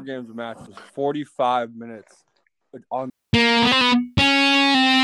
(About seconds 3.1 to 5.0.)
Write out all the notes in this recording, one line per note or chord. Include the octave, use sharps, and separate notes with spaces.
A#3
B3
C4
B3
C#4
C4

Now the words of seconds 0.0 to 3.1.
games match was forty five minutes on